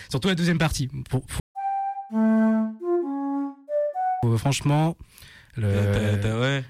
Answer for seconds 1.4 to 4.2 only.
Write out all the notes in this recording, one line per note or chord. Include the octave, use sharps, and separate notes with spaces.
G5
A3
F4
C#4
D5
F#5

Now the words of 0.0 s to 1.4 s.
Surtout la deuxième partie. Pour,